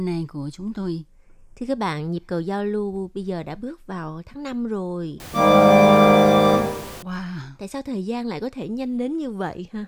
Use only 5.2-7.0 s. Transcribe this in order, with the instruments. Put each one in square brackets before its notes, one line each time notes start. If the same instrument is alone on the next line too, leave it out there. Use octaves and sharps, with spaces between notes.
[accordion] G#2 D#3 G3 A#3 D6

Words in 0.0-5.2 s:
nay của chúng tôi. Thưa các bạn, nhịp cầu giao lưu bây giờ đã bước vào tháng 5 rồi.